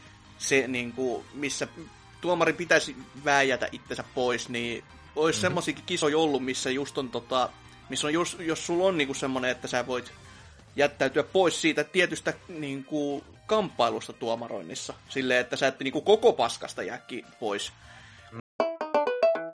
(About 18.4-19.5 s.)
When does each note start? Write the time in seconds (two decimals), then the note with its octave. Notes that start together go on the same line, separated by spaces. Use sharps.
18.60 E4
18.81 D#4
18.94 D4
19.07 B4
19.23 E5
19.35 E3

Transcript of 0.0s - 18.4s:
se niinku, missä tuomari pitäisi vääjätä itsensä pois, niin olisi mm-hmm. semmoisiakin kisoja ollut, missä just on tota, missä on jos, jos sulla on niinku semmoinen, että sä voit jättäytyä pois siitä tietystä niinku, kamppailusta tuomaroinnissa. Silleen, että sä et niinku, koko paskasta jääkin pois mm-hmm.